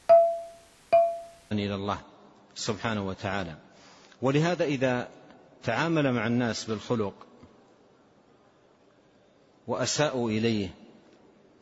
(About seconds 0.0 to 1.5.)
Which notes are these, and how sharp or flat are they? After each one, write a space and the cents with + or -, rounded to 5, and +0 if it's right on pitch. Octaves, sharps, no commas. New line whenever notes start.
E5 +35
E5 +45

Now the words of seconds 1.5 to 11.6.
إلى الله سبحانه وتعالى. ولهذا إذا تعامل مع الناس بالخلق وأساءوا إليه.